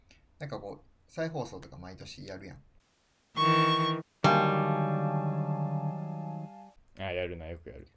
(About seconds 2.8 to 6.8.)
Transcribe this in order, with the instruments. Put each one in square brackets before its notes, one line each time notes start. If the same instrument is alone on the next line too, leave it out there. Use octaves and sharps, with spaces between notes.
[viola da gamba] D#3 E3 [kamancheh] C#6
[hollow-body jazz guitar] D3 A#3 [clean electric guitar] D#3 F#3 [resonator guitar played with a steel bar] G3 [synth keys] F5 G#5 A5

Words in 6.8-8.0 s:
ああやるなよくやる。